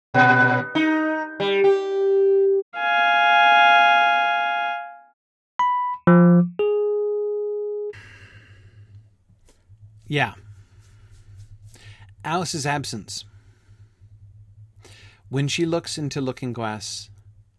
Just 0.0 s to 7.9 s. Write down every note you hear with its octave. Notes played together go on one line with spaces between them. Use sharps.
A#2
D#4
G3
G4
F5 G#5
B5
F3
G#4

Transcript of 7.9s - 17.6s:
Yeah. Alice's absence. When she looks into looking glass